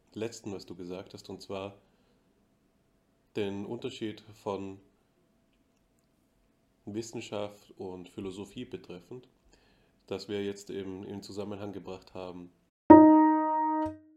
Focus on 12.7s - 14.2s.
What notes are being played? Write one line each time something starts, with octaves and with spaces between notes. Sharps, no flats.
D#4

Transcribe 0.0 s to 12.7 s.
Letzten, was du gesagt hast, und zwar den Unterschied von Wissenschaft und Philosophie betreffend, dass wir jetzt eben in Zusammenhang gebracht haben,